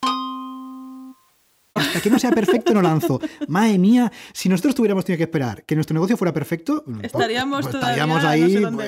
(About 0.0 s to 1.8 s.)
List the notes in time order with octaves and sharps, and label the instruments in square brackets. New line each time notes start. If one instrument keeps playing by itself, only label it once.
[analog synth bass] C4 [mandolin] C6 D#6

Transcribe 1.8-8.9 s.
hasta que no sea perfecto no lanzo. Madre mía, si nosotros tuviéramos tenido que esperar que nuestro negocio fuera perfecto, estaría estaríamos, pues estaríamos ahí, no sé, dónde.